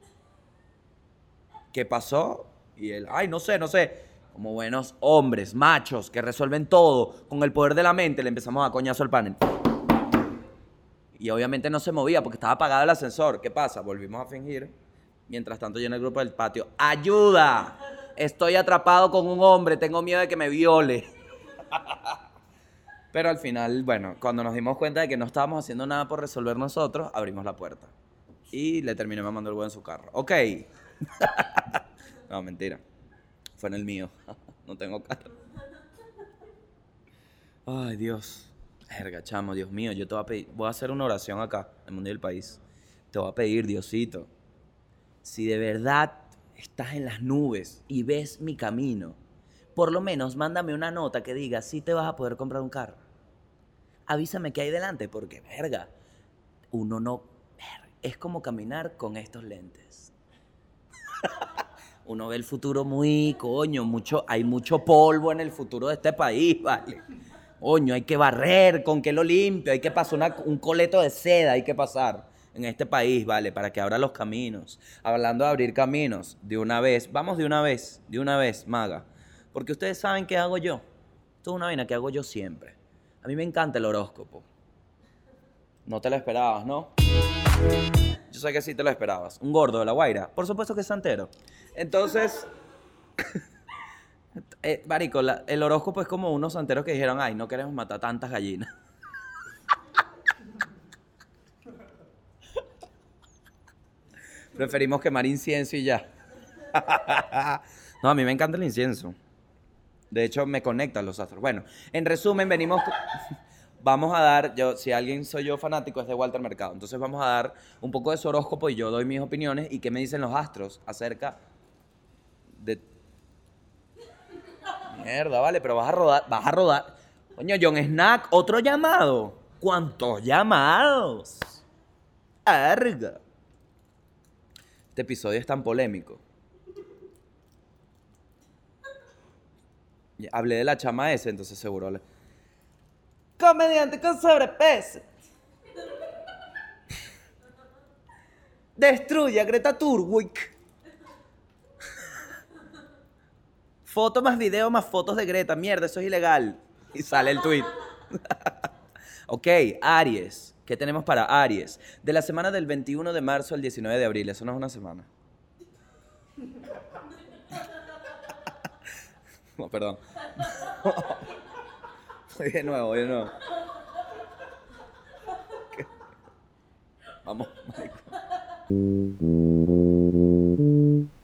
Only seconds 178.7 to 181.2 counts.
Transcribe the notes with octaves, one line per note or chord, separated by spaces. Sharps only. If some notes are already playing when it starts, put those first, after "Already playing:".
Already playing: G2
E2
F2
F2
D3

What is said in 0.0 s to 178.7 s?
¿qué pasó? Y él, ay, no sé, no sé. Como buenos hombres, machos, que resuelven todo con el poder de la mente, le empezamos a coñazo al panel. Y obviamente no se movía porque estaba apagado el ascensor. ¿Qué pasa? Volvimos a fingir. Mientras tanto, yo en el grupo del patio, ¡ayuda! Estoy atrapado con un hombre, tengo miedo de que me viole. Pero al final, bueno, cuando nos dimos cuenta de que no estábamos haciendo nada por resolver nosotros, abrimos la puerta. Y le terminé mamando el huevo en su carro. Ok. no, mentira. Fue en el mío. no tengo carro. Ay, Dios. Verga, chamo, Dios mío. Yo te voy a pedir. Voy a hacer una oración acá, en el mundo del país. Te voy a pedir, Diosito. Si de verdad estás en las nubes y ves mi camino, por lo menos mándame una nota que diga si te vas a poder comprar un carro. Avísame qué hay delante, porque, verga, uno no... es como caminar con estos lentes. uno ve el futuro muy, coño, mucho, hay mucho polvo en el futuro de este país, ¿vale? Coño, hay que barrer, ¿con qué lo limpio? Hay que pasar un coleto de seda, hay que pasar en este país, ¿vale? Para que abra los caminos. Hablando de abrir caminos, de una vez, vamos de una vez, de una vez, maga. Porque ustedes saben qué hago yo. Esto es una vaina que hago yo siempre. A mí me encanta el horóscopo. No te lo esperabas, ¿no? Yo sé que sí te lo esperabas. Un gordo de la Guaira. Por supuesto que es santero. Entonces, eh, marico, el horóscopo es como unos santeros que dijeron, ay, no queremos matar tantas gallinas. Preferimos quemar incienso y ya. no, a mí me encanta el incienso. De hecho, me conecta a los astros. Bueno, en resumen, venimos. Vamos a dar, yo, si alguien soy yo fanático, es de Walter Mercado. Entonces vamos a dar un poco de su horóscopo y yo doy mis opiniones y qué me dicen los astros acerca de. Mierda, vale, pero vas a rodar, vas a rodar. Coño, John Snack, otro llamado. ¿Cuántos llamados? Arga. Este episodio es tan polémico. Hablé de la chama ese, entonces seguro. Comediante con sobrepeso. Destruye a Greta Thunberg. Foto más video más fotos de Greta. Mierda, eso es ilegal. Y sale el tweet. ok, Aries. ¿Qué tenemos para Aries? De la semana del 21 de marzo al 19 de abril. Eso no es una semana. No, perdón. De nuevo, de nuevo. Vamos, marico.